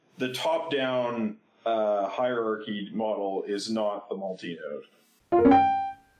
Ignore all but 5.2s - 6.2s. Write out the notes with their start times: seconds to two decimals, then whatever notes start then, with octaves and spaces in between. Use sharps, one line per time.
5.32 F4
5.38 A#4
5.45 C#4
5.51 G5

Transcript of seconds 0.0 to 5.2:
the top-down uh, hierarchy model is not the multi-node.